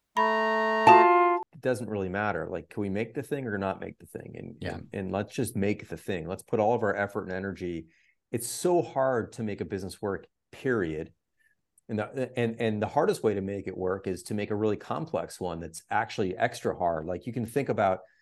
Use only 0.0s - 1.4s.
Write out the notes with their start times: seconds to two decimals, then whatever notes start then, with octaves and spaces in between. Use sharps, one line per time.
0.17 A3 A#5 B5
0.87 F4 F#4 F5 A5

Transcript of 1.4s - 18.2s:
doesn't really matter. Like can we make the thing or not make the thing? And yeah. and, and let's just make the thing. Let's put all of our effort and energy. It's so hard to make a business work period. And the and and the hardest way to make it work is to make a really complex one that's actually extra hard. Like you can think about